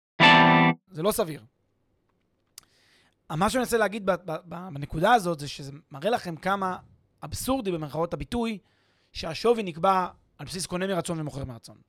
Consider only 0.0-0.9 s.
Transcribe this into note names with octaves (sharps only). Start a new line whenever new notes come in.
E3 G3 B3 C4 D5 A5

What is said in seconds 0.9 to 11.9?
זה לא סביר. מה שאני מנסה להגיד בנקודה הזאת זה שזה מראה לכם כמה אבסורדי במרכאות הביטוי שהשווי נקבע על בסיס קונה מרצון ומוכר מרצון.